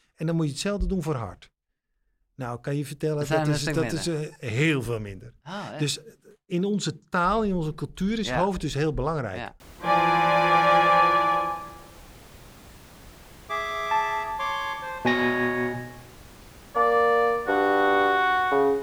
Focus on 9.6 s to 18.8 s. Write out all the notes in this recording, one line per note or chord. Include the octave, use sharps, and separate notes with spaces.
E3 F3 D5 G#5
G#4 E5 D6
A5
C#5 C6 D6
C5
B2 C#5 G#5 A#6
A#3 D5
G2 F#4
C#3